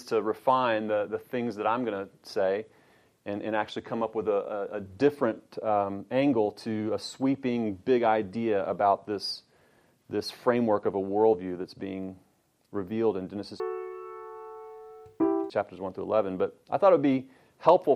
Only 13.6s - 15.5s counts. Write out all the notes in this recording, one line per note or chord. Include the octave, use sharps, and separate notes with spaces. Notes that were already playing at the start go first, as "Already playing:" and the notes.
Already playing: F#4 A4
E4 G4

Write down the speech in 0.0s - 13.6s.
to refine the, the things that I'm going to say and, and actually come up with a, a, different um, angle to a sweeping big idea about this, this framework of a worldview that's being revealed in Genesis